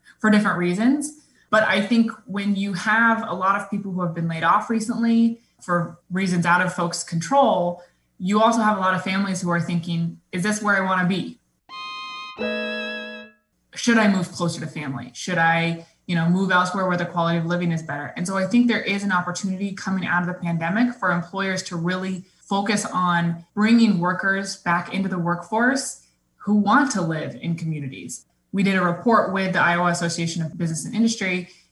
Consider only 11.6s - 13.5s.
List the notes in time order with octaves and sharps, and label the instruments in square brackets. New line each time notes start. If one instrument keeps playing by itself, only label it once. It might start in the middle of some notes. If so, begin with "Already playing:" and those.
[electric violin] C6 D#6
[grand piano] A3 B4 D#5 [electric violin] E6 G#6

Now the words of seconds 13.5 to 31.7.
Should I move closer to family? Should I, you know, move elsewhere where the quality of living is better? And so I think there is an opportunity coming out of the pandemic for employers to really focus on bringing workers back into the workforce who want to live in communities. We did a report with the Iowa Association of Business and Industry